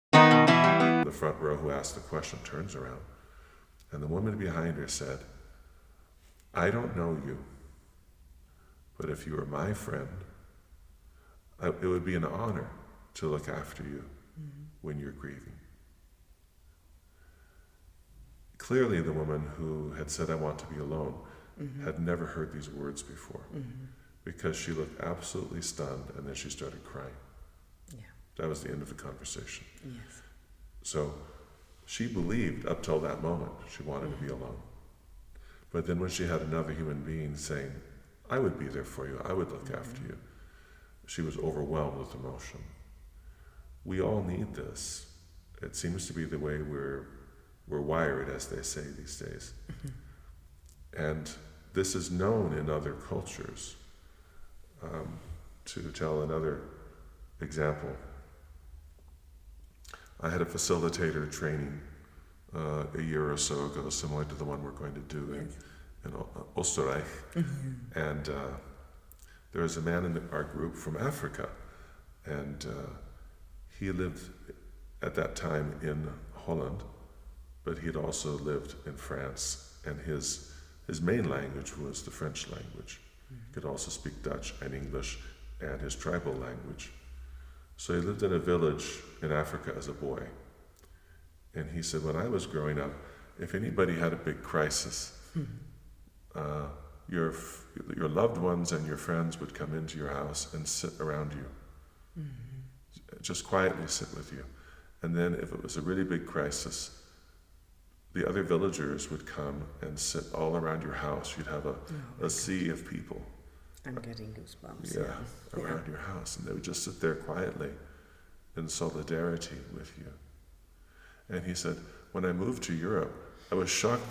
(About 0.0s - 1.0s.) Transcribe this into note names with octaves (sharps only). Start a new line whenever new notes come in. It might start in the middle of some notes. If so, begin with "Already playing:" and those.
D#3 B3 D#4
B2
B2 E3 E4
G3
B3